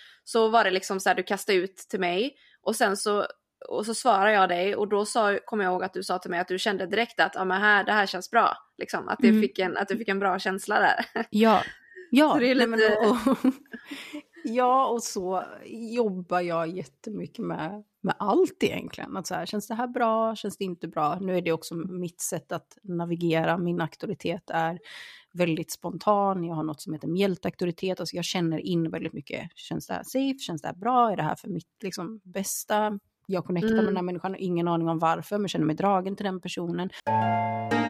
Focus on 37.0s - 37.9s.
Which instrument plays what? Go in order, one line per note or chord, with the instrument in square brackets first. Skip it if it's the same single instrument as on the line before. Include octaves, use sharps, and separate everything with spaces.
[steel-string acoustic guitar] A2 C#5 [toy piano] D5 A5
[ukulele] F5
[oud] A#3 [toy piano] D4 [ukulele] D#4 A#4